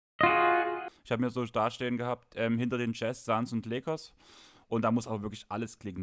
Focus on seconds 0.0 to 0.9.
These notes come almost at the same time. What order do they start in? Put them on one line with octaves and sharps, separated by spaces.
D#5 F4 F#4 G#4